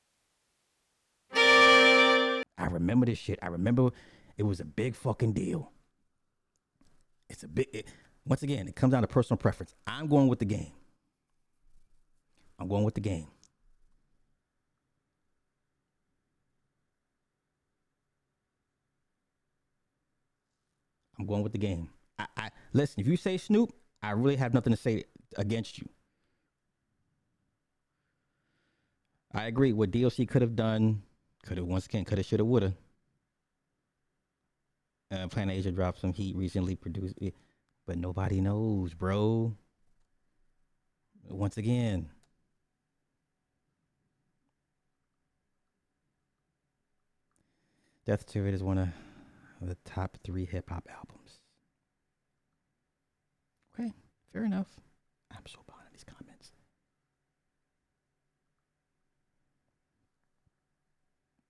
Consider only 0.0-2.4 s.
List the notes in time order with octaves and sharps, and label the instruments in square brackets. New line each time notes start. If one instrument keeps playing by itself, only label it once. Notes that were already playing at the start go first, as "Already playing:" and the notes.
[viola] C4 D5 [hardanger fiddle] A#4 D6